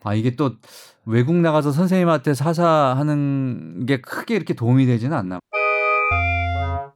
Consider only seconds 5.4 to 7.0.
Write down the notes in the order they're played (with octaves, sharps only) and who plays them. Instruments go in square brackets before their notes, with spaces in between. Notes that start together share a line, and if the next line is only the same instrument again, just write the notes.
[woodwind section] G#4 B4 D#6 [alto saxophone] D#5 [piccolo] D7
[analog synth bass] F2 [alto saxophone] F5
[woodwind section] C#3